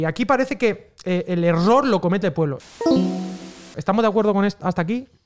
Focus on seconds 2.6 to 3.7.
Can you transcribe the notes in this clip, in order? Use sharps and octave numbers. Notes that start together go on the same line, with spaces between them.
A#4
E4
C4
F#3